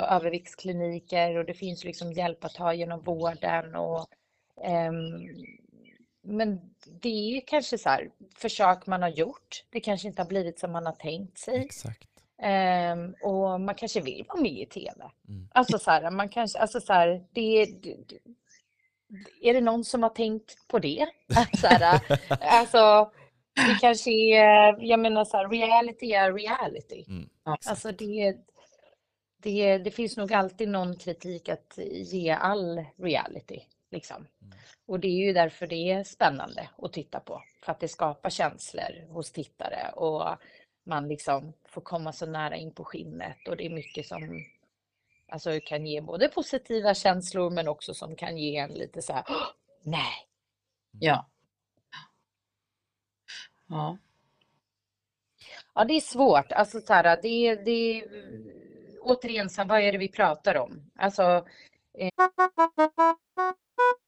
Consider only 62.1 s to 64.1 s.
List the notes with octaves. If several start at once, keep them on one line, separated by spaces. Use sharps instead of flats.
F#4
F#4
E4
D#4
E4
F#4
B4